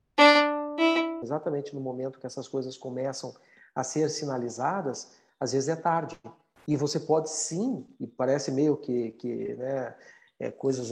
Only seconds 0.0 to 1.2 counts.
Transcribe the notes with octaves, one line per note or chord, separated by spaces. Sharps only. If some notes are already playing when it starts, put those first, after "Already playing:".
D4
E4